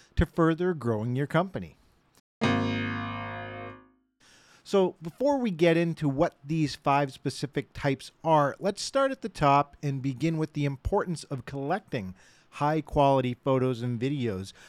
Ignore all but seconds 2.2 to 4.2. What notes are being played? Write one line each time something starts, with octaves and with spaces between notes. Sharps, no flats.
G#1 A#3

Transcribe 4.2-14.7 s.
So, before we get into what these five specific types are, let's start at the top and begin with the importance of collecting high quality photos and videos